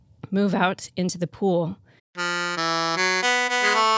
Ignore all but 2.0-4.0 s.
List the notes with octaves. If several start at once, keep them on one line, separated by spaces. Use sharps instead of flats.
F3
E3
F#3
B3
B3
G#3
A3